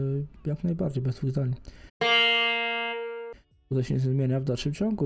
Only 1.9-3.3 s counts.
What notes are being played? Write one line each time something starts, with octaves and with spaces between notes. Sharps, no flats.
A#3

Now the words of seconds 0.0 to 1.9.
jak najbardziej, bez dwóch zdań.